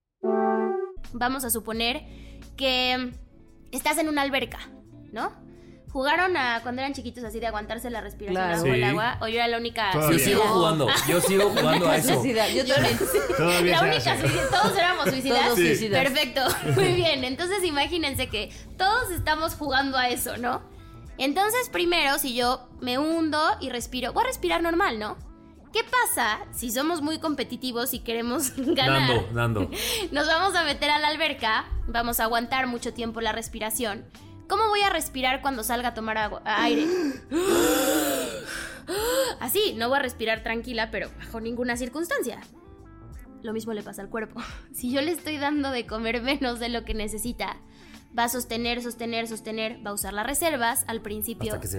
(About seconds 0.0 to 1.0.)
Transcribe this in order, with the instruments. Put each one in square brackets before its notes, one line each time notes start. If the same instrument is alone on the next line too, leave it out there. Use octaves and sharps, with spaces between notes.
[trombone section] A3 [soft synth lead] F#4 [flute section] G4